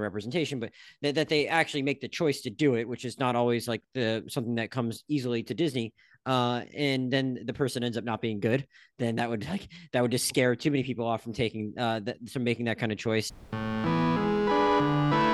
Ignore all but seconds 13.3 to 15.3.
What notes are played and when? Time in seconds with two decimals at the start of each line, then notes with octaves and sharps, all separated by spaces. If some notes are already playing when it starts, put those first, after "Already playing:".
13.53 A2
13.84 E3 B3
14.16 G#3
14.47 D4 G#4 B4
14.80 D3
15.12 A3 E4 B4